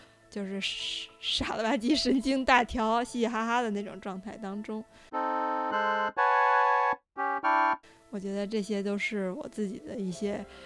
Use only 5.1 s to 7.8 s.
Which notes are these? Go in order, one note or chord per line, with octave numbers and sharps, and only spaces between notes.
C4 D#4 A4
G#3 A4 C5 F#6
B4 C#5 F#5 G#5 A5
C#4 G4
D4 E4 D5 G5 C#6 F6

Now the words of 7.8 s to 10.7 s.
我觉得这些都是我自己的一些